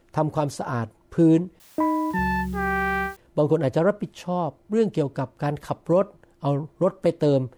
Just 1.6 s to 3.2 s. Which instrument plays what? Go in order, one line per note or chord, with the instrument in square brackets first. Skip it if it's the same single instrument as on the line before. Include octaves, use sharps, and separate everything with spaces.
[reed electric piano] D#4 B5
[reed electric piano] C#2 F#3 [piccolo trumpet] A5
[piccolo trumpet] G4